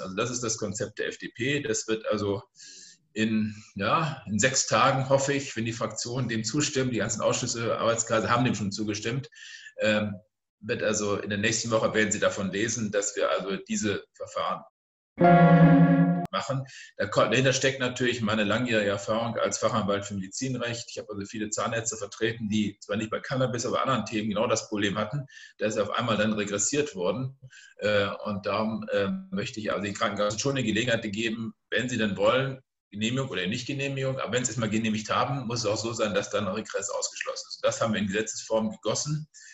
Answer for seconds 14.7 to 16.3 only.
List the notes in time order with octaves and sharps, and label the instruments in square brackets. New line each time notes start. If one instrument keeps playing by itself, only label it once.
[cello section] E3 C#4 [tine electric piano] F3 F5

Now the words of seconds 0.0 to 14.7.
Also das ist das Konzept der FDP. Das wird also in, ja, in sechs Tagen, hoffe ich, wenn die Fraktionen dem zustimmen, die ganzen Ausschüsse, Arbeitskreise haben dem schon zugestimmt, ähm, wird also in der nächsten Woche werden Sie davon lesen, dass wir also diese Verfahren